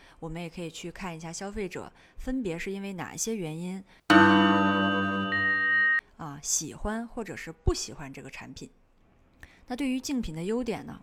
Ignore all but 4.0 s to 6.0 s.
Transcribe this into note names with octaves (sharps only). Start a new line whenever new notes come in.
G2 D#4 E4 D#6 G6 F#7
A#6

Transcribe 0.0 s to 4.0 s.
我们也可以去看一下消费者分别是因为哪些原因。